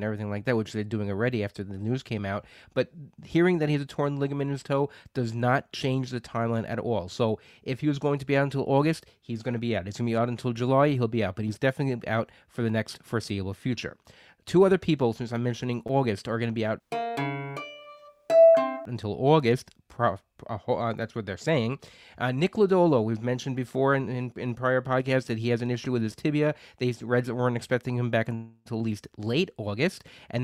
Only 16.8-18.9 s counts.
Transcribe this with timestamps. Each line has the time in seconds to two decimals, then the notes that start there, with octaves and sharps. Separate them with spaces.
16.92 A#3
17.17 C#3
17.57 D5
18.30 E5
18.57 C4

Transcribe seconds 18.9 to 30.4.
until August. Pro, uh, that's what they're saying. Uh, Nick Lodolo, we've mentioned before in, in, in, prior podcasts that he has an issue with his tibia. They Reds weren't expecting him back until at least late August. And